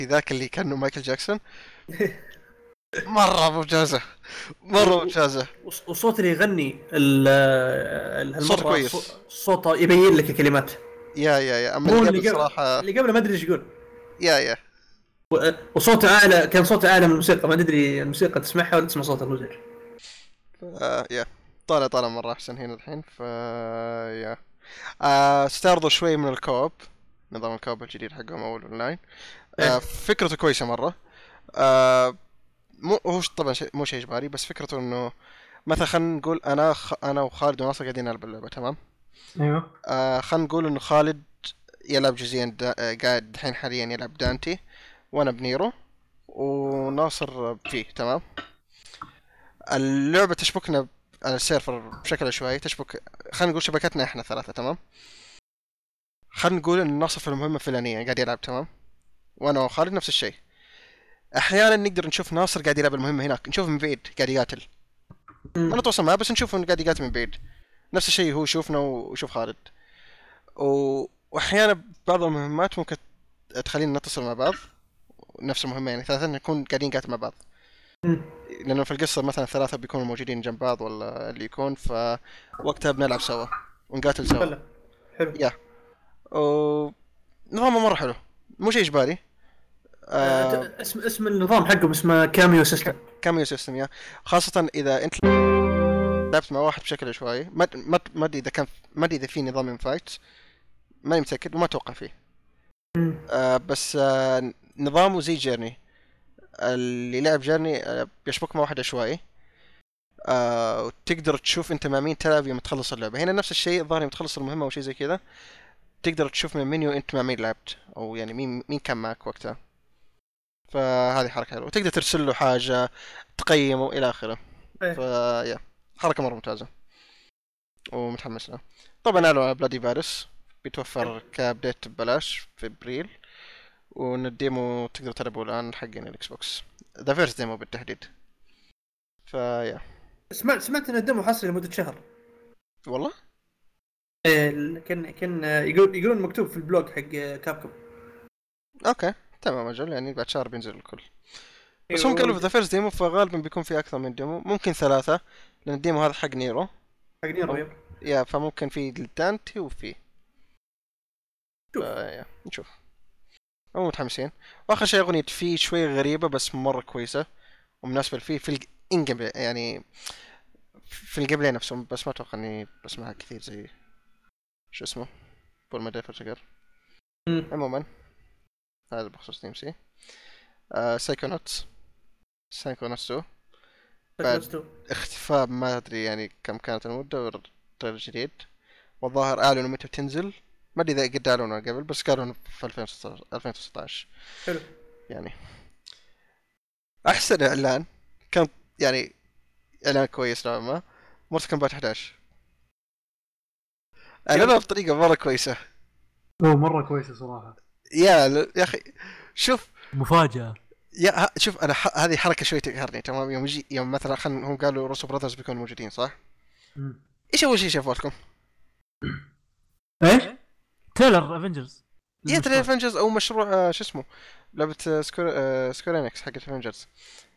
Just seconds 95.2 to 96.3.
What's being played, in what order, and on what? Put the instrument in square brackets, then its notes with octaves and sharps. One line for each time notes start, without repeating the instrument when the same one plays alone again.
[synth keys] E2 G3 G4 C5 D6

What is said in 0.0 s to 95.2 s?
ذاك اللي كانه مايكل جاكسون. مرة ممتازة. مرة ممتازة. وص- والصوت اللي يغني ال صوت كويس. صو- صوته يبين لك الكلمات. yeah yeah yeah. أما اللي قبل صراحة اللي قبله ما أدري إيش يقول. yeah yeah. وصوته اعلى كان صوته أعلى من الموسيقى. ما تدري الموسيقى تسمعها ولا تسمع صوت المزعج آه yeah. طالع طالع مرة أحسن هنا الحين. ف yeah. آه استعرضوا شوي من ال co-op. نظام ال co-op الجديد حقهم أو الأونلاين آه. فكرته كويسة مرة. آه مو هو طبعا شيء مو شيء إجباري بس فكرته إنه مثلا خلينا نقول أنا خ... أنا وخالد وناصر قاعدين نلعب اللعبة تمام؟ أيوه. آه خلينا نقول إنه خالد يلعب جزئيا دا... آه قاعد الحين حاليا يلعب دانتي وأنا بنيرو وناصر فيه تمام؟ اللعبة تشبكنا على السيرفر بشكل عشوائي تشبك خلينا نقول شبكتنا إحنا ثلاثة تمام؟ خلينا نقول إن ناصر في المهمة الفلانية قاعد يلعب تمام؟ وأنا وخالد نفس الشيء. أحيانا نقدر نشوف ناصر قاعد يلعب المهمة هناك نشوفه من بعيد قاعد يقاتل. ما نتواصل معاه بس نشوفه إنه قاعد يقاتل من بعيد. نفس الشيء هو يشوفنا ويشوف خالد. و... وأحيانا بعض المهمات ممكن تخلينا نتصل مع بعض نفس المهمة يعني ثلاثة نكون قاعدين نقاتل مع بعض. لأنه في القصة مثلا ثلاثة بيكونوا موجودين جنب بعض ولا اللي يكون فوقتها بنلعب سوا ونقاتل سوا. حلو. yeah. و نظامه مرة حلو. مو شيء إجباري. آه آه، اسم اسم النظام حقهم اسمه cameo system cameo system yeah. خاصة إذا أنت